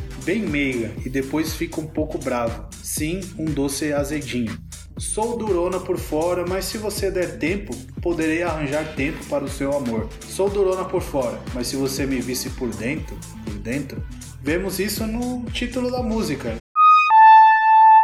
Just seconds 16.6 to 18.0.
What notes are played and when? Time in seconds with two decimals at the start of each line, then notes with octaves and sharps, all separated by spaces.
16.75 D#6
17.10 A5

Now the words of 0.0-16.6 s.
bem meiga, e depois fica um pouco bravo. Sim, um doce azedinho. Sou durona por fora, mas se você der tempo, poderei arranjar tempo para o seu amor. Sou durona por fora, mas se você me visse por dentro, por dentro, vemos isso no título da música.